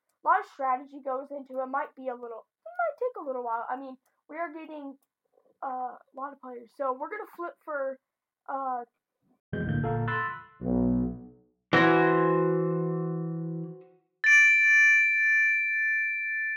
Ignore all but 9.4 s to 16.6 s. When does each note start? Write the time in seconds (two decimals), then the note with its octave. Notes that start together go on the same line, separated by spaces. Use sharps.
9.53 C2 F2 B2 E3 G#3 G6
9.66 A#1 A2 D3 A#3 G6
9.82 G1 A#2 A4 F5 A#5
10.07 B5 C6 E6 F#6 A6
10.60 B1
11.73 E3 F#4 C5 G#5
14.24 A6 D7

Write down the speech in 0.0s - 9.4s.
A lot of strategy goes into it. Might be a little. It might take a little while. I mean, we are getting uh, a lot of players, so we're gonna flip for. Uh,